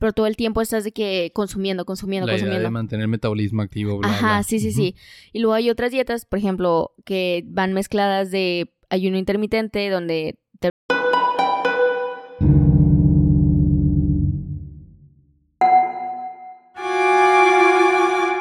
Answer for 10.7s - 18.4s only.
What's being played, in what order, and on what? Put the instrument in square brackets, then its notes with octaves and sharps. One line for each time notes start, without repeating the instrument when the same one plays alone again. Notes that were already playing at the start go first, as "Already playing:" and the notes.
[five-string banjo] B4
B5
G5
B4
[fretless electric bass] F#1 D2 D#3
[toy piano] F#5
[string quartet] F4 F#4 G#5 D6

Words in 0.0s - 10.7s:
pero todo el tiempo estás de que consumiendo, consumiendo, La idea consumiendo. de mantener el metabolismo activo, bla, Ajá, bla. sí, sí, sí. Y luego hay otras dietas, por ejemplo, que van mezcladas de ayuno intermitente, donde te